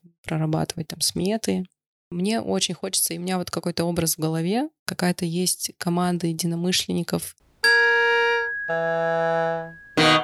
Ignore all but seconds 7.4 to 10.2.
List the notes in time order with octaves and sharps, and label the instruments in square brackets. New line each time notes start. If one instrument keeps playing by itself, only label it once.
[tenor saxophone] A#4 [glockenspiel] G#6
[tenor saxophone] E3
[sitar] B2 D#3 [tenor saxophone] A#3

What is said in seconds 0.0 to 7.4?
прорабатывать там сметы, мне очень хочется, и у меня вот какой-то образ в голове, какая-то есть команда единомышленников